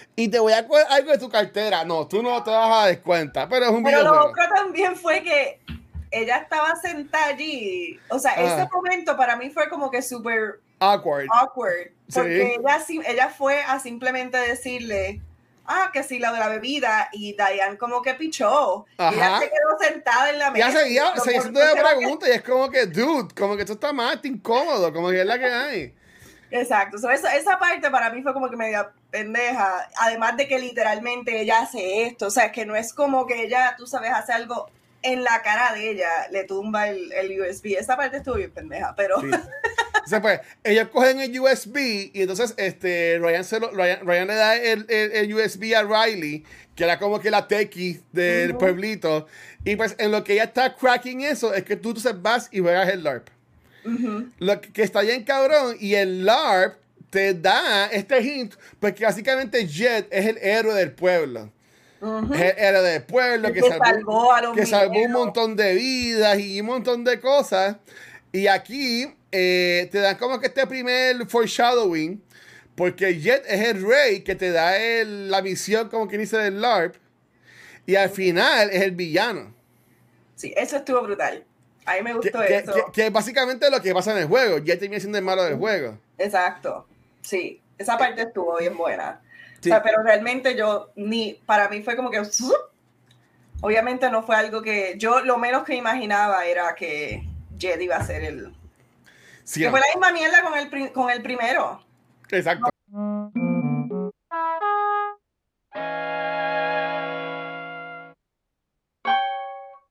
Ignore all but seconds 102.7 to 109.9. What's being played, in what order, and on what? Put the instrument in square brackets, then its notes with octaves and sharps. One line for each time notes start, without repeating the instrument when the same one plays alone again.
[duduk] G#3
[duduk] F3 [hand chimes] A#3 B3 D7
[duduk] D3
[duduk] F#3 [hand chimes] G#4
[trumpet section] E4
G#4
[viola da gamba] E3 C#4 B4 [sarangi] D#5 [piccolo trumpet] F5 [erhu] G#5
[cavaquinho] C#5 G5 C#6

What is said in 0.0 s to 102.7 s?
y te voy a coger algo de tu cartera. No, tú no te vas a dar cuenta, pero es un Pero lo otro también fue que ella estaba sentada allí. O sea, ese momento para mí fue como que súper awkward. Awkward. Porque ella, ella fue a simplemente decirle ah, que sí, la de la bebida, y Diane como que pichó. Y ella se quedó sentada en la mesa. Ya seguía, seguía haciendo la pregunta, y es como que, dude, como que esto está más incómodo, como que es la que hay. Exacto, esa, esa parte para mí fue como que media pendeja, además de que literalmente ella hace esto, o sea, que no es como que ella, tú sabes, hace algo en la cara de ella, le tumba el, el USB, esa parte estuvo bien pendeja, pero... sea, pues, ellos cogen el USB y entonces este, Ryan, se lo, Ryan, le da el, el, USB a Riley, que era como que la tequi del pueblito. Y pues en lo que ella está cracking eso, es que tú, tú vas y juegas el LARP. Lo que, está bien cabrón. Y el LARP te da este hint, porque básicamente Jet es el héroe del pueblo. Es el héroe del pueblo que, salvó, que salvó un montón de vidas y un montón de cosas. Y aquí eh, te dan como que este primer foreshadowing, porque Jet es el rey que te da la misión, como quien dice, del LARP, y al final es el villano. Sí, eso estuvo brutal. A mí me gustó eso. Que, es básicamente lo que pasa en el juego. Jet termina siendo el malo del juego. Exacto. Sí, esa parte estuvo bien buena. pero realmente yo, ni, para mí fue como que, obviamente no fue algo que, yo lo menos que imaginaba era que Jet iba a ser el, que fue la misma mierda con el, con el primero. Exacto.